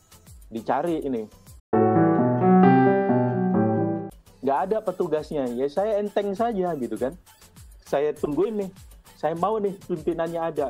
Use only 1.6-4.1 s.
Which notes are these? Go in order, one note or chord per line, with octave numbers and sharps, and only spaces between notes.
A2 F#4 A4
E3 G3
B2
F#3
C3 G4
G3
B2
F#3
A2 G4
E3 G3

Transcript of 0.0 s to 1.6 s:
Dicari ini,